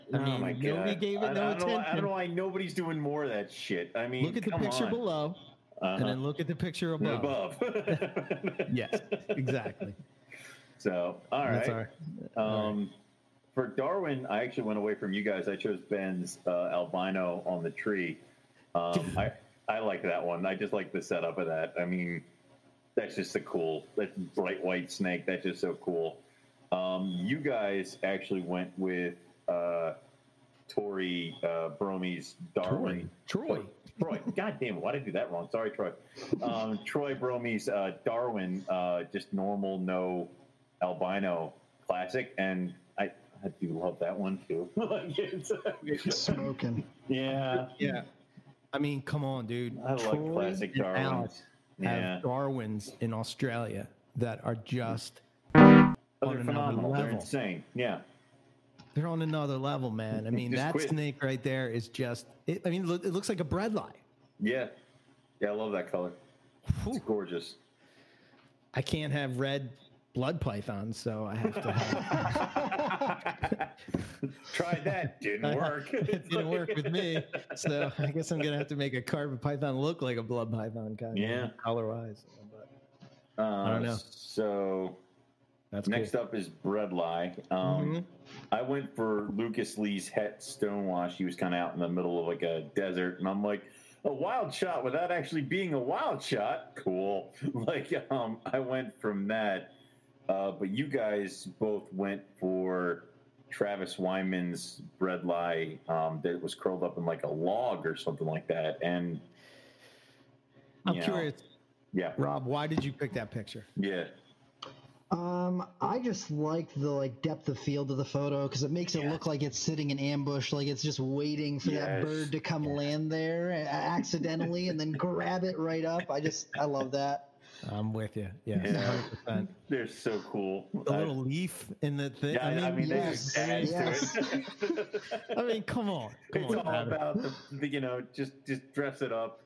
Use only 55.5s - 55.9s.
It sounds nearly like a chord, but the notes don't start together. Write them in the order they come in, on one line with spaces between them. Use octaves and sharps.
D#3 B3 G3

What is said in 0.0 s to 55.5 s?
I oh mean, my God. nobody gave it I, no I attention. Know, I don't know why nobody's doing more of that shit. I mean, look at the picture on. below. Uh-huh. And then look at the picture above. Above. yes, exactly. So, all right. All right. Um, for Darwin, I actually went away from you guys. I chose Ben's uh, albino on the tree. Um, I I like that one. I just like the setup of that. I mean, that's just a cool, that bright white snake. That's just so cool. Um, you guys actually went with uh, Tori uh, Bromy's Darwin. Troy. Troy. God damn it. Why did I do that wrong? Sorry, Troy. Um, Troy Bromy's uh, Darwin, uh, just normal, no albino classic. And I, I do love that one too. Smoking. Yeah. Yeah. I mean, come on, dude. I like classic Darwin. Yeah. Have Darwins in Australia that are just